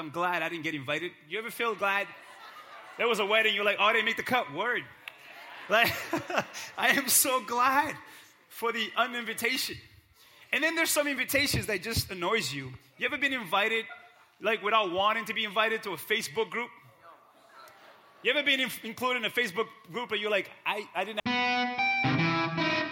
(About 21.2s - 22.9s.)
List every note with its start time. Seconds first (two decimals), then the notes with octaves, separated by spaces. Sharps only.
21.26 B3
21.79 G5
22.04 C3 D#3
22.18 E3
22.58 D#4 E4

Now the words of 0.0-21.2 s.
I'm glad I didn't get invited. You ever feel glad? There was a wedding, you're like, oh, didn't make the cut. Word. Like, I am so glad for the uninvitation. And then there's some invitations that just annoys you. You ever been invited, like without wanting to be invited to a Facebook group? You ever been in, included in a Facebook group and you're like, I, I didn't